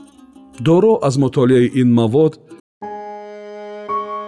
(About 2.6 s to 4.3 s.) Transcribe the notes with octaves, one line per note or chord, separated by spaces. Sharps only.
G#3 G#5
G#3 C#6